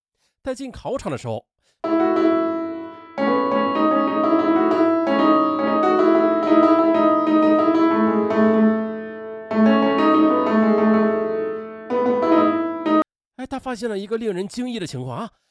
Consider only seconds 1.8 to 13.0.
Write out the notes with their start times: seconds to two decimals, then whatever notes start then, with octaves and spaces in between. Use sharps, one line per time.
1.84 E4
2.00 F#4
2.16 E4
3.18 C#4
3.27 B3
3.51 C#4
3.75 D#4
3.91 C#4
4.07 D#4
4.24 E4
4.39 E4
4.56 F#4
4.71 E4
5.07 C#4
5.19 D#4
5.59 C#4
5.67 D#4
5.83 F#4
5.99 E4
6.15 E4
6.43 E4
6.47 D#4
6.63 E4
6.79 E4
6.94 D#4
7.27 D#4
7.42 D#4
7.59 E4
7.74 E4
7.91 A3
8.07 G#3
8.30 A3
8.54 A3
9.51 A3
9.66 C#4
9.82 C#4
9.98 D#4
10.14 D#4
10.30 B3
10.46 A3
10.62 G#3
10.78 A3
10.94 A3
11.90 B3
12.06 B3
12.22 E4
12.32 D#4
12.38 E4
12.86 D#4